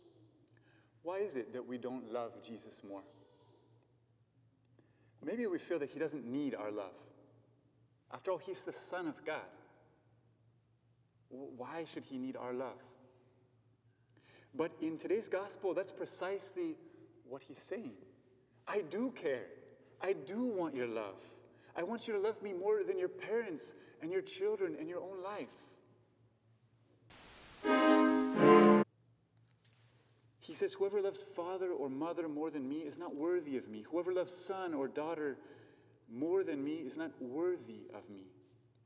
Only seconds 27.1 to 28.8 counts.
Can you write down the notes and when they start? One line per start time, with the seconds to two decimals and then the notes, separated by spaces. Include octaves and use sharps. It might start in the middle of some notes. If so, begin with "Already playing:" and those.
27.63 C4 D#4 G#4
28.35 D3 F3 G#3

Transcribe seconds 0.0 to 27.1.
Why is it that we don't love Jesus more? Maybe we feel that he doesn't need our love. After all, he's the Son of God. Why should he need our love? But in today's gospel, that's precisely what he's saying. I do care. I do want your love. I want you to love me more than your parents and your children and your own life.